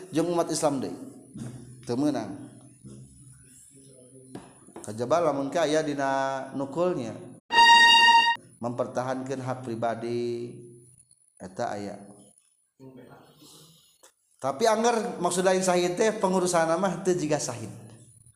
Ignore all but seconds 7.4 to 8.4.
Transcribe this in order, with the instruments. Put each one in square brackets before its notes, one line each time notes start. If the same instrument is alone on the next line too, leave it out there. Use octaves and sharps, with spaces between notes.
[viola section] A#5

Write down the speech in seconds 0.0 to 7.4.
jeung umat Islam deui. Teu meunang. Kajaba lamun ka aya dina nukulnya.